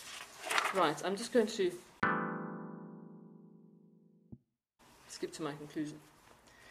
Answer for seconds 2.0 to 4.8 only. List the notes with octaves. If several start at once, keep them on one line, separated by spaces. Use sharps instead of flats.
E3 F3 G3 A3 B3 D4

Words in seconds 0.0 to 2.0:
Right, I'm just going to